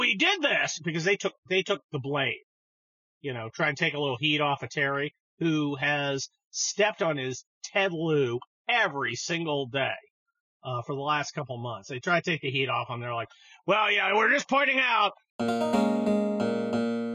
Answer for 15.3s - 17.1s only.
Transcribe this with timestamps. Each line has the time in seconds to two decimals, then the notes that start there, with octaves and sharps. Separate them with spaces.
15.40 A#2
15.48 F4
15.61 D#4
15.73 G#3 A#3 C#4
16.07 G#3
16.40 A#2
16.73 A#2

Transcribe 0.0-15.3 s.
we did this because they took, they took the blame, you know, try and take a little heat off of Terry, who has stepped on his Ted Lieu every single day uh, for the last couple months. They try to take the heat off and they're like, well, yeah, we're just pointing out